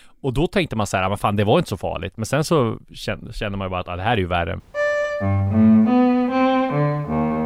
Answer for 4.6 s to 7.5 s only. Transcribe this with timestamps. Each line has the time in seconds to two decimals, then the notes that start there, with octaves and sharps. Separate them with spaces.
4.75 D5
5.20 G2
5.50 A2
5.88 B3
6.31 C4
6.73 D3
7.08 D#2